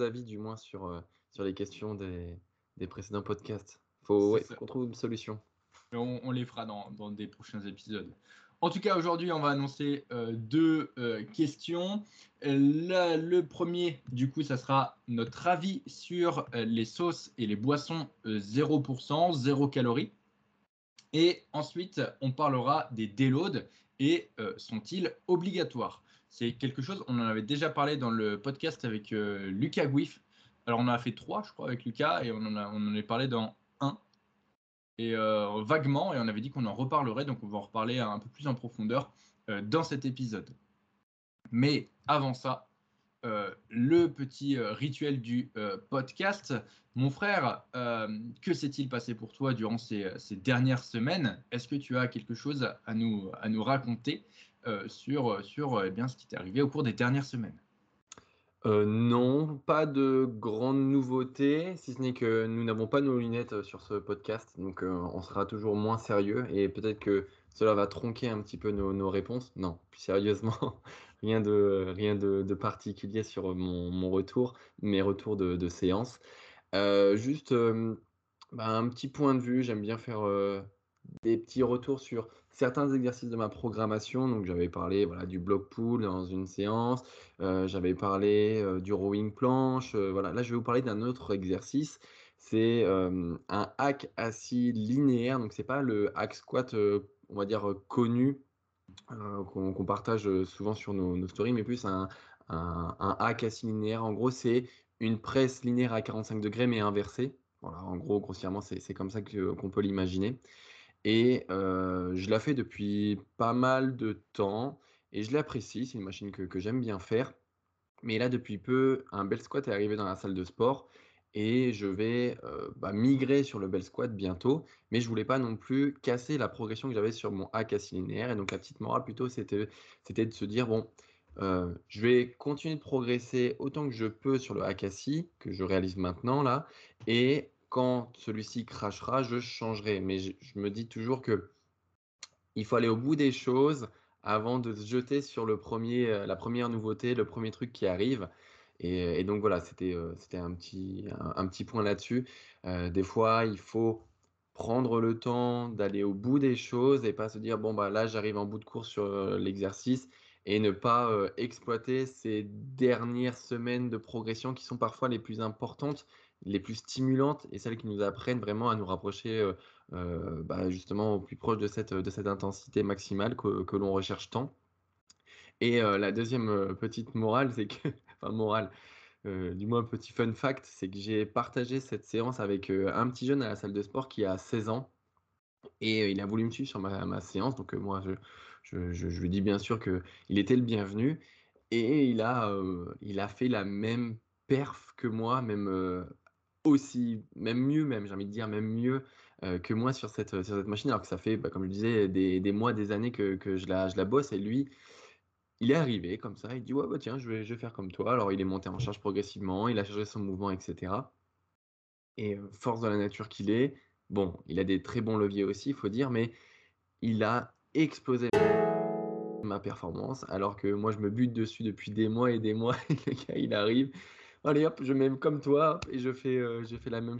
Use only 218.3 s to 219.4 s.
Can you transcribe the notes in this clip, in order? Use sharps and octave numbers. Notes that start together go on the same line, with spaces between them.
E3 F#3 A3 G#4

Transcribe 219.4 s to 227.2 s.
ma performance, alors que moi, je me bute dessus depuis des mois et des mois, et le il arrive. Allez hop, je mets comme toi et je fais, euh, fais la même